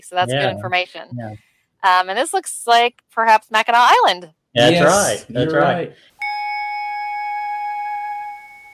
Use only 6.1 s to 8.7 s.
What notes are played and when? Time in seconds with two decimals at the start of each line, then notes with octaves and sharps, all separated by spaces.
6.22 G#5 C#7